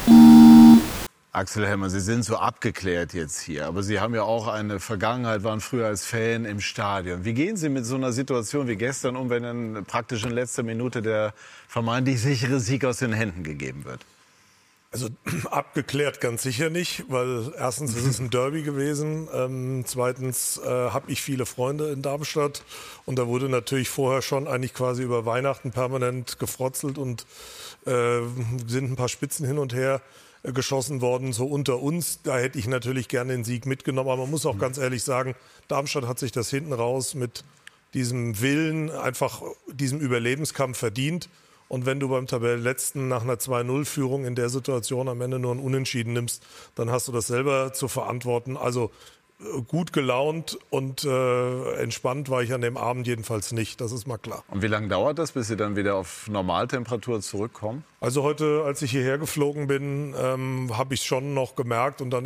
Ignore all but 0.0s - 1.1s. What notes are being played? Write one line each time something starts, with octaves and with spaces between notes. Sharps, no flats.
A#3 D#4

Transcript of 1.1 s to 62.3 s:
Axel Hemmer, Sie sind so abgeklärt jetzt hier, aber Sie haben ja auch eine Vergangenheit, waren früher als Fan im Stadion. Wie gehen Sie mit so einer Situation wie gestern um, wenn dann praktisch in letzter Minute der vermeintlich sichere Sieg aus den Händen gegeben wird? Also abgeklärt ganz sicher nicht, weil erstens ist es ein Derby gewesen, ähm, zweitens äh, habe ich viele Freunde in Darmstadt und da wurde natürlich vorher schon eigentlich quasi über Weihnachten permanent gefrotzelt und äh, sind ein paar Spitzen hin und her geschossen worden, so unter uns. Da hätte ich natürlich gerne den Sieg mitgenommen, aber man muss auch ganz ehrlich sagen, Darmstadt hat sich das hinten raus mit diesem Willen, einfach diesem Überlebenskampf verdient. Und wenn du beim Tabellenletzten nach einer 2-0-Führung in der Situation am Ende nur ein Unentschieden nimmst, dann hast du das selber zu verantworten. Also gut gelaunt und äh, entspannt war ich an dem Abend jedenfalls nicht, das ist mal klar. Und wie lange dauert das, bis Sie dann wieder auf Normaltemperatur zurückkommen? Also heute, als ich hierher geflogen bin, ähm, habe ich schon noch gemerkt und dann